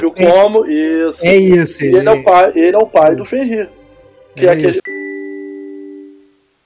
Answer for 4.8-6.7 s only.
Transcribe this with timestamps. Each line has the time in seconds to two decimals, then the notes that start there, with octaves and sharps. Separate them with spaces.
4.85 D4 G4 B6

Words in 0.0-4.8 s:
viu como isso. É isso. Ele, ele, é o pai, ele é o pai do Fenrir. Que é, é aquele,